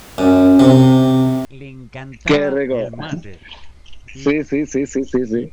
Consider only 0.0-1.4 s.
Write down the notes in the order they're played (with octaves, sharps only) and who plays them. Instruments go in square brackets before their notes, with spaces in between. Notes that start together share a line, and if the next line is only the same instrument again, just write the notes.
[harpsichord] F#2
C3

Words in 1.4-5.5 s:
Le encantaba el mate. Sí, sí, sí, sí, sí, sí.